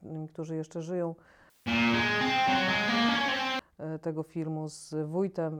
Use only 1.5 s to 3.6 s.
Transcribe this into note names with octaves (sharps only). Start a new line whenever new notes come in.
A#2
G#3
C4
F#3
G#3
A#3
C#4
C4